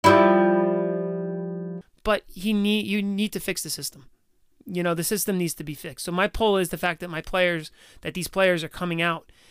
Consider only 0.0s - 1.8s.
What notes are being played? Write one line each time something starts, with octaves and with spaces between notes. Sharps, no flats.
F3 G3 E4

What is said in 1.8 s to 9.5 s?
But he need you need to fix the system. You know, the system needs to be fixed. So my poll is the fact that my players that these players are coming out